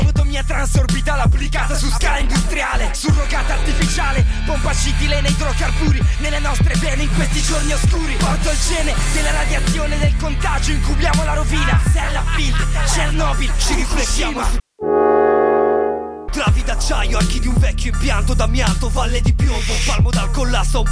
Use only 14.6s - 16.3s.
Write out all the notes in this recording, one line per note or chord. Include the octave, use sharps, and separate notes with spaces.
D#2 F#4 G#4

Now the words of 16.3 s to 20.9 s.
travi d'acciaio Archi di un vecchio impianto d'amianto Valle di piombo, palmo dal collasso un